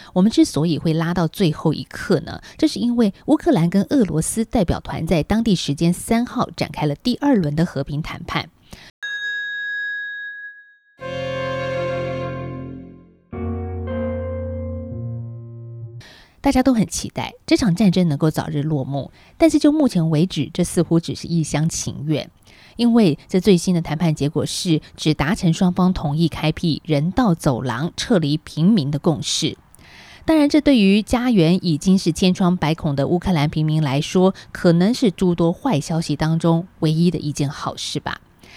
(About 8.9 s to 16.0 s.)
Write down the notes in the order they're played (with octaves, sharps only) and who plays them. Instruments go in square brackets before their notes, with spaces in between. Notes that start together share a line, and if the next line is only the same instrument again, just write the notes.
[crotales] G#6
[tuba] F1 [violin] F4 C#5 [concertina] C5
[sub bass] F2 [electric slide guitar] A#3 F#4
[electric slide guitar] A#3 C5
[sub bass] A#2